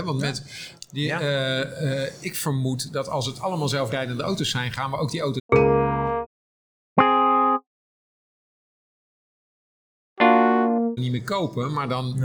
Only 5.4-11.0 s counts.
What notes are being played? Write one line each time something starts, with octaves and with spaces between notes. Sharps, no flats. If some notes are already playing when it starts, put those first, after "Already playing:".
C#2 A#3 G#4 A#4 D#7
C4 G#4
A#3 D4 F4 F#4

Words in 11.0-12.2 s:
niet meer kopen. Maar dan nee.